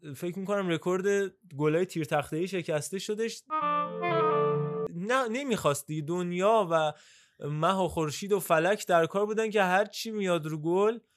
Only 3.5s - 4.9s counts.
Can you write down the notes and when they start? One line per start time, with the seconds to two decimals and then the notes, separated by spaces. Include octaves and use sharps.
3.51 D#4
3.61 F3 D4
3.84 A3
4.02 F4
4.07 D3 E4
4.21 D#4
4.30 A3 D4
4.54 D3